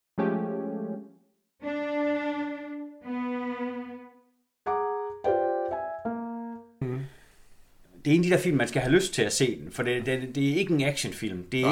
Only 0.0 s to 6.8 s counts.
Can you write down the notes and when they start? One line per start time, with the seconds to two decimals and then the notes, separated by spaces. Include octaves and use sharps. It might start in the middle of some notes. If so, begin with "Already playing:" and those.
0.18 F3 G#3 A3 C#4 G4
1.63 D4
3.04 B3
4.66 G#4 F#5 A#5 D6
5.24 F4 G4 C5 D5 G5
5.71 E5 G#5
6.05 A#3